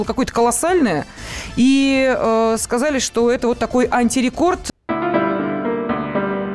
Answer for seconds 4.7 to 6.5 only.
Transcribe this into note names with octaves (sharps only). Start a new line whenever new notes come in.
D2 E4
F4
G3 E4
D3
A#3
D2
G3